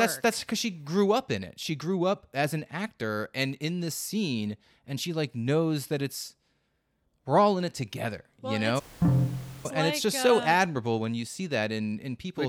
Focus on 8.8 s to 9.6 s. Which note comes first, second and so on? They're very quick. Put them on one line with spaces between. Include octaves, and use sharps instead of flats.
F3 D4 C3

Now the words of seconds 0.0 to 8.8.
that's that's because she grew up in it. She grew up as an actor and in this scene, and she like knows that it's we're all in it together, Well, you know.